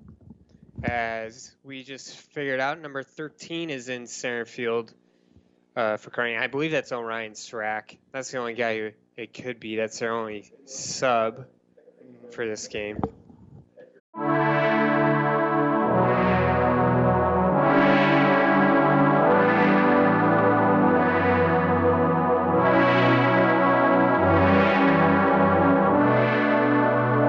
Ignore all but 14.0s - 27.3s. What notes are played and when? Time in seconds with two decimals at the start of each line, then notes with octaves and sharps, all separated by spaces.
14.13 D3 A3 E4
15.80 E2 B2 F#3
17.48 D3 G3 C#4 E4
19.15 A2 E3 G3 B3 D4
20.81 F#2 E3 B3
22.48 B2 F#3 C#4 E4
24.15 F#2 E3 G3 C#4
25.82 B2 A3 D4